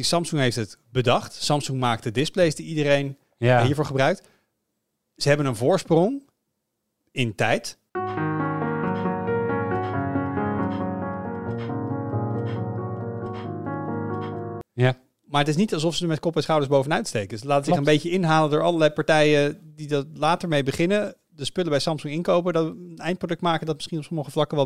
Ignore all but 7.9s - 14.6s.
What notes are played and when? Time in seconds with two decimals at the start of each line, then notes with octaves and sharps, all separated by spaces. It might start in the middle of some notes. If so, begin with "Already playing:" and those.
7.95 G#2 F#4
8.17 D#3
8.40 C#4
8.62 A#3
8.83 G#2 F#3
9.05 G#2 F#3
9.27 A#2 A#4
9.49 G#2 C#4
9.70 G#2 F#4
9.93 F#2 C#3
10.15 F#2 C#4
10.36 G#2 G#3
10.59 C#3 F#3
10.80 F#3
11.02 C#4
11.25 A#3
11.46 A#2 A#4
11.68 G#2 C#3
11.90 C#3 C#4
12.12 A#2 G#3
12.34 G#2 A#4
12.56 F#3
12.78 F#4
13.00 A#3
13.22 G#2 F#4
13.44 A#2 D#3
13.65 D#3 C#4
13.87 G#2 A#3
14.10 F#4
14.32 A#2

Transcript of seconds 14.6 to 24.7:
Ja. Maar het is niet alsof ze er met kop en schouders bovenuit steken. Ze laten zich een beetje inhalen door allerlei partijen die dat later mee beginnen. de spullen bij Samsung inkopen, dat een eindproduct maken dat misschien op sommige vlakken wel